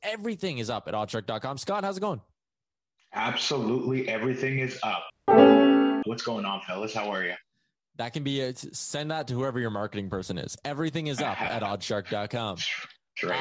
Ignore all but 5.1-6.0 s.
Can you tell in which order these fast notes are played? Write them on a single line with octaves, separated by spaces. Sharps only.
G4 A4 A3 B3 C#4